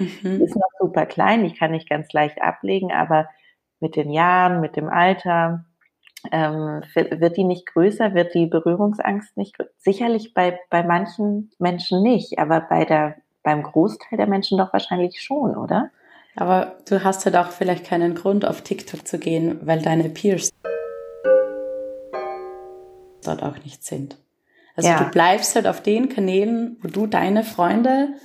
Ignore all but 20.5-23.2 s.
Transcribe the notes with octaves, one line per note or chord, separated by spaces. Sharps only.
A#4 C#5 D#5
D4 G#4 C5
F#4 A4 D5 D#5 G5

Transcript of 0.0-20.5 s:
Mhm. Ist noch super klein, ich kann nicht ganz leicht ablegen, aber mit den Jahren, mit dem Alter, ähm, wird die nicht größer, wird die Berührungsangst nicht größer? Sicherlich bei, bei manchen Menschen nicht, aber bei der, beim Großteil der Menschen doch wahrscheinlich schon, oder? Aber du hast halt auch vielleicht keinen Grund, auf TikTok zu gehen, weil deine Peers